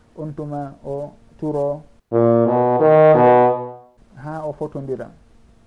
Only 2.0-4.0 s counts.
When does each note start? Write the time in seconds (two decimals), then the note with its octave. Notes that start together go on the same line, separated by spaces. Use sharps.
2.12 A#2
2.46 B2
2.80 D#3
3.15 B2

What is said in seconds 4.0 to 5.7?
ha o fotodira